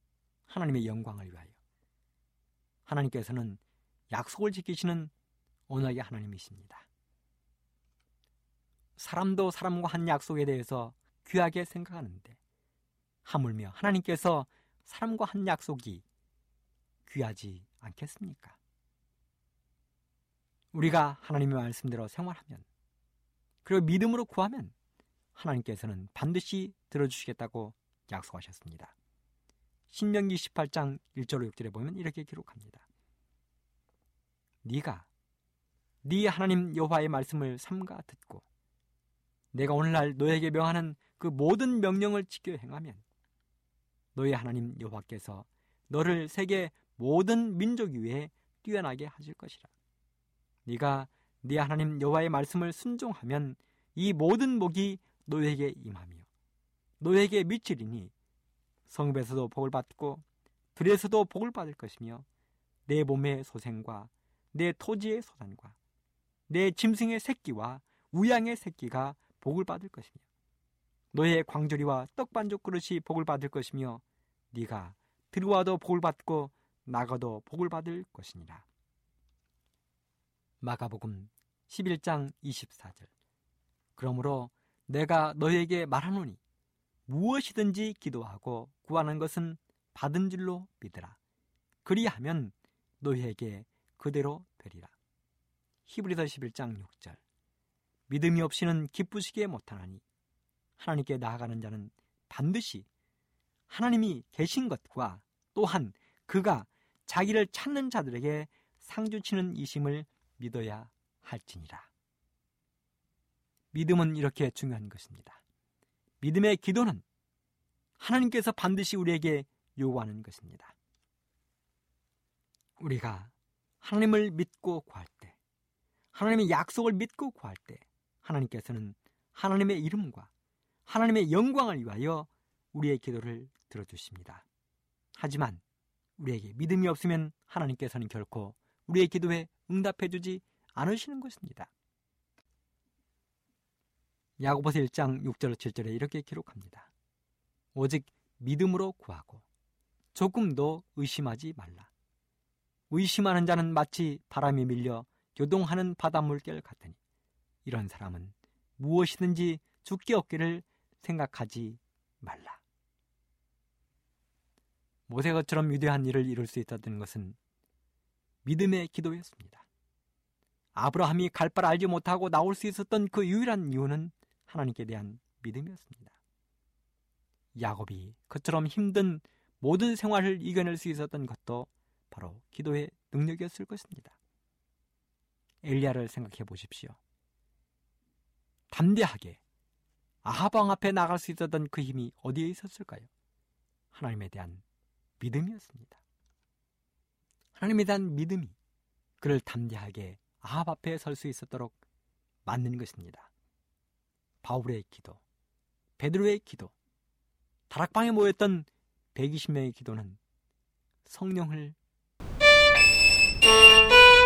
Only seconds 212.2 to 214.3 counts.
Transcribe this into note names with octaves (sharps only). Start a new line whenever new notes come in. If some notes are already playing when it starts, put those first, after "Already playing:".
D5
E7
A3 F7
B4